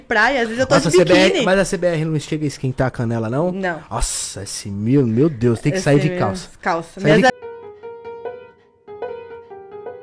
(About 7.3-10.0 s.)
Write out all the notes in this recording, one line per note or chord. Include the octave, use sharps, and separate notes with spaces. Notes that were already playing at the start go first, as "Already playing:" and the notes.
Already playing: B4
A#4
G#4
A#4
A#4
B4
G#4
B4
A#4
A#4
G4
G#4
B4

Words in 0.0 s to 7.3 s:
praia, às vezes eu tô Nossa, a de biquíni. CBR, mas a CBR não chega a esquentar a canela, não? Não. Nossa, esse mil, meu Deus, tem que sair de calça. Calça. Sair Minhas